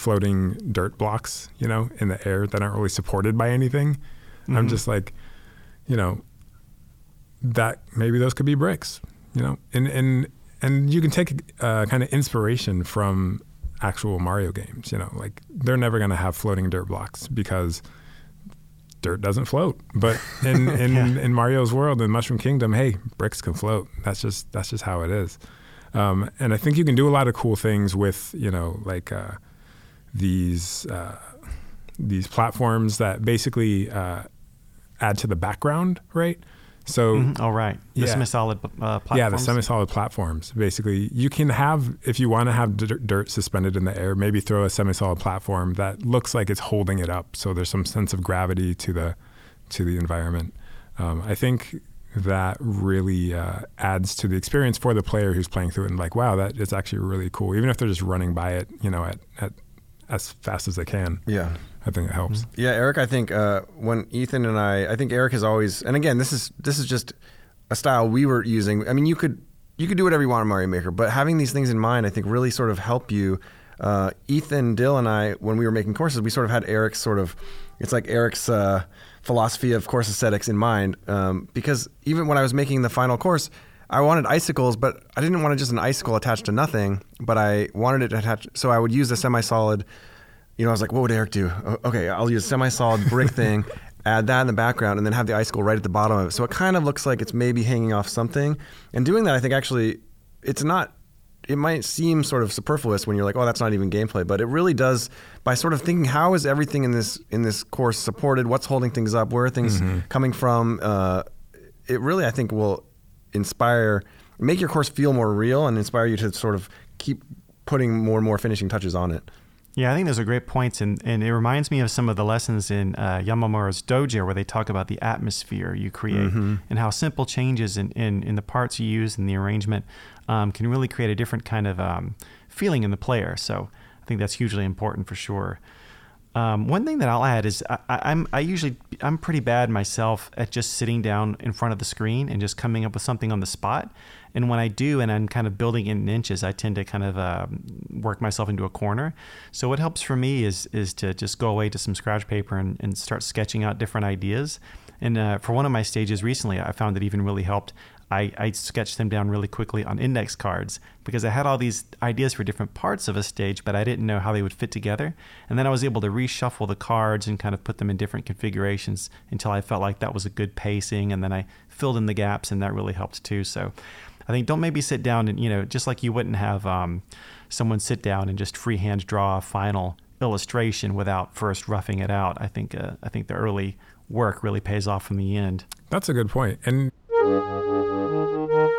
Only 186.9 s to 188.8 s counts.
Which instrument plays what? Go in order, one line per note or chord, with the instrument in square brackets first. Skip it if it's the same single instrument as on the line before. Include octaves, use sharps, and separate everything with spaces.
[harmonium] A#4
G2 G#4
G2
G2
G2
D#3
D#3
D#3 A#4